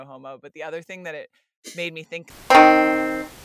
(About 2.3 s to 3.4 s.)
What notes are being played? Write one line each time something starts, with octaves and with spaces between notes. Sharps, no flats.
D#3 C4